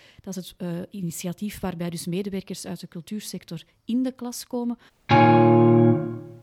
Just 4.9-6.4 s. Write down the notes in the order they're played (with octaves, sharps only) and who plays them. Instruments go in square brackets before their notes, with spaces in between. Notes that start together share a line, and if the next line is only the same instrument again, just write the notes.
[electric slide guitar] A#2 D#3 F4 C#5 G#5